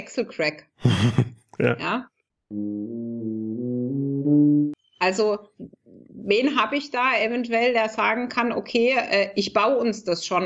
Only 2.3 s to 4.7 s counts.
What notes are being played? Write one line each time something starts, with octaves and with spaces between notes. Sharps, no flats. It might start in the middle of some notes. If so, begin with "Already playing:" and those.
G#2
A#2
A2
B2
C#3
D3